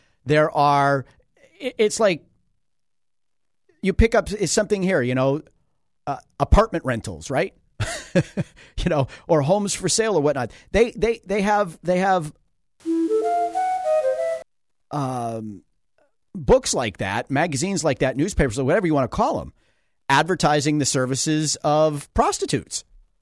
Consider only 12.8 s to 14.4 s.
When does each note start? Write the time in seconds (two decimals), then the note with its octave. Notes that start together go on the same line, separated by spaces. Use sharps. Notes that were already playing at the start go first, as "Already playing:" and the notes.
12.86 E4
13.09 A4
13.23 F5
13.54 F#5
13.84 D#5
14.03 C5
14.17 E5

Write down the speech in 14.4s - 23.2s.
um, books like that, magazines like that, newspapers, or whatever you want to call them, advertising the services of prostitutes.